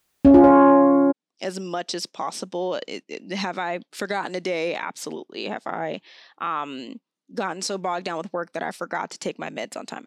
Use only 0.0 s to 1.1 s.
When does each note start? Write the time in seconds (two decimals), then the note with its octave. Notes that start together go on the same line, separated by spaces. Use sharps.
0.25 C#4
0.34 F4
0.44 C#5